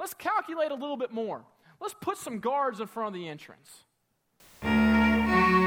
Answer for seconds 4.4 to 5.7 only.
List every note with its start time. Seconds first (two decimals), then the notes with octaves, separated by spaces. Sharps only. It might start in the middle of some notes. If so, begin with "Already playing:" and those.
4.62 D2 A#4
5.26 F#3 F#4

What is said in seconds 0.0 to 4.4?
Let's calculate a little bit more. Let's put some guards in front of the entrance.